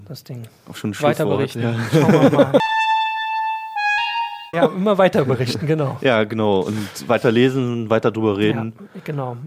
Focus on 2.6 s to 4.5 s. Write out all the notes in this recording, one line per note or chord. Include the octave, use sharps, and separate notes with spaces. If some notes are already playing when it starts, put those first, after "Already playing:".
Already playing: A5
G#5
A#5